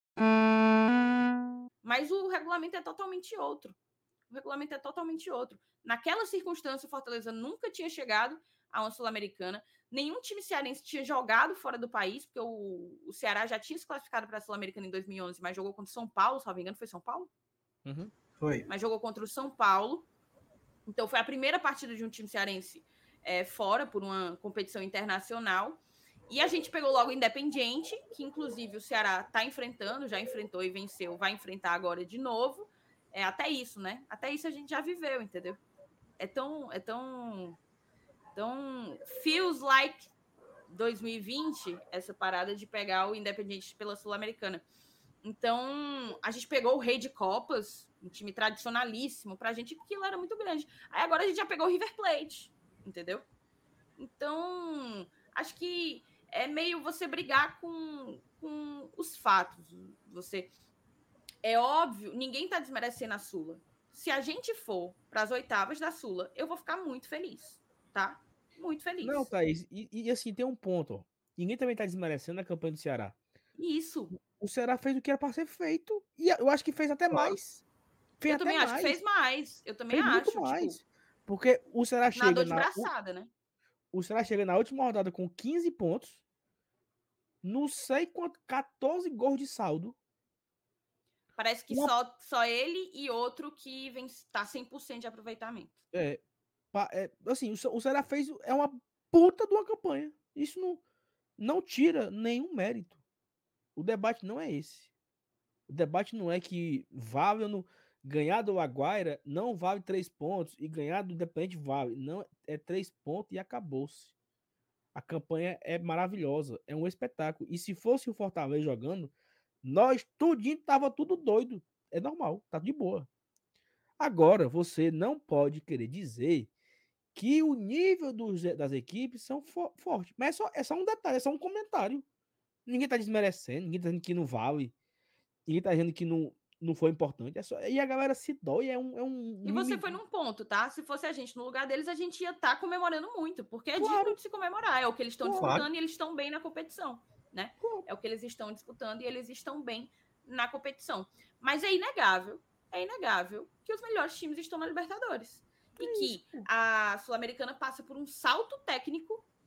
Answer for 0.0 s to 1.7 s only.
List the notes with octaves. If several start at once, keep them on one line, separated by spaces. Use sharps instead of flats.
A3
B3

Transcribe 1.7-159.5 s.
Mas o regulamento é totalmente outro. O regulamento é totalmente outro. Naquela circunstância, o Fortaleza nunca tinha chegado a uma Sul-Americana. Nenhum time cearense tinha jogado fora do país, porque o, o Ceará já tinha se classificado para a Sul-Americana em 2011, mas jogou contra o São Paulo, se não me engano, foi São Paulo? Uhum. Foi. Mas jogou contra o São Paulo. Então foi a primeira partida de um time cearense é, fora por uma competição internacional. E a gente pegou logo o Independiente, que inclusive o Ceará está enfrentando, já enfrentou e venceu, vai enfrentar agora de novo. É até isso, né? Até isso a gente já viveu, entendeu? É tão, é tão, tão feels like 2020 essa parada de pegar o Independiente pela Sul-Americana. Então, a gente pegou o Rei de Copas, um time tradicionalíssimo, pra gente aquilo era muito grande. Aí agora a gente já pegou o River Plate, entendeu? Então, acho que é meio você brigar com, com os fatos. Você é óbvio, ninguém tá desmerecendo a Sula. Se a gente for para as oitavas da Sula, eu vou ficar muito feliz, tá? Muito feliz. Não, Thaís, e, e assim, tem um ponto, ó. Ninguém também tá desmerecendo a campanha do Ceará. Isso. O Ceará fez o que era para ser feito. E eu acho que fez até Claro. mais. Fez eu também acho mais. que fez mais. Eu também Fez acho. muito tipo, mais. Porque o Ceará chega nadou de na, o, braçada, né? o Ceará chega na última rodada com 15 pontos. Não sei quanto, 14 gols de saldo. Parece que Uma- só, só ele e outro que vem tá 100% de aproveitamento. É, é, assim, o o Ceará fez é uma puta de uma campanha. Isso não, não tira nenhum mérito. O debate não é esse. O debate não é que vale não ganhar do Aguaira não vale três pontos e ganhar do Independente vale. Não, é três pontos e acabou-se. A campanha é maravilhosa, é um espetáculo. E se fosse o Fortaleza jogando, nós tudinho tava tudo doido. É normal, tá de boa. Agora, você não pode querer dizer que o nível dos- das equipes são fo fortes. Mas é só, é só um detalhe, é só um comentário. Ninguém tá desmerecendo, ninguém tá dizendo que não vale, ninguém tá dizendo que não, não foi importante. É só, e a galera se dói, é um. É um E você foi num ponto, tá? Se fosse a gente no lugar deles, a gente ia estar comemorando muito, porque é Claro. digno de se comemorar. É o que eles estão Claro. disputando e eles estão bem na competição, né? É o que eles estão disputando e eles estão bem na competição. Mas é inegável, é inegável que os melhores times estão na Libertadores. E que isso, a Sul-Americana passa por um salto técnico